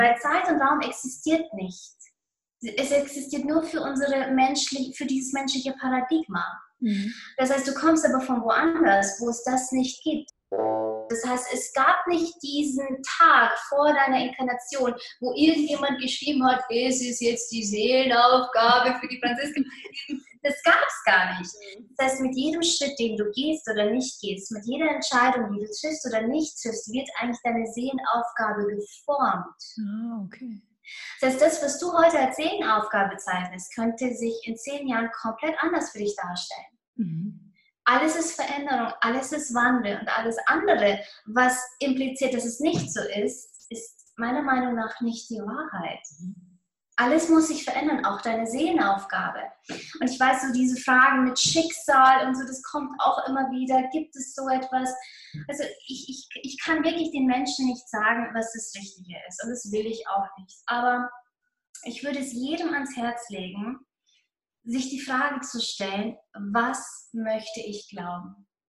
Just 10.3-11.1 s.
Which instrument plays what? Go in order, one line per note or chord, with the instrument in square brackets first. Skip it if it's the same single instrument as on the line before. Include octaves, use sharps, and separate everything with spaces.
[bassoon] G2
A2